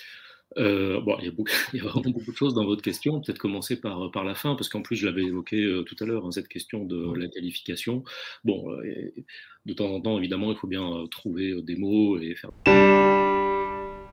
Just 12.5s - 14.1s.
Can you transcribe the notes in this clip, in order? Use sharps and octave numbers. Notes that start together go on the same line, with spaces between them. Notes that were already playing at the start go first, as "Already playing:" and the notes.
G3 D4 E7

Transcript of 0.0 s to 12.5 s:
Euh, bon, il y, a beaucoup, il y, a vraiment beaucoup de choses dans votre question. Peut-être commencer par, par la fin, parce qu'en plus, je l'avais évoqué euh, tout à l'heure, hein, cette question de la qualification. Bon, euh, de temps en temps, évidemment, il faut bien euh, trouver euh, des mots et faire